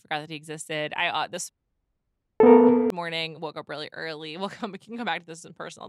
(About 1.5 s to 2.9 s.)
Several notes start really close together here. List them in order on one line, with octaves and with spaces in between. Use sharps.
A4 B3 A#4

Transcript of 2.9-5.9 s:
morning woke up really early. We'll come. We can come back to this in personal